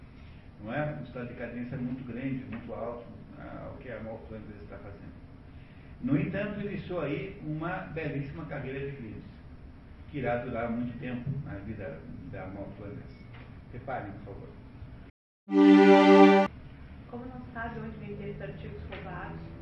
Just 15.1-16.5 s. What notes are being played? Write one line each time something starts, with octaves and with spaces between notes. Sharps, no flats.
G3 D4 G4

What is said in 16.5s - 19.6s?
Como não sabe onde vender os artigos roubados,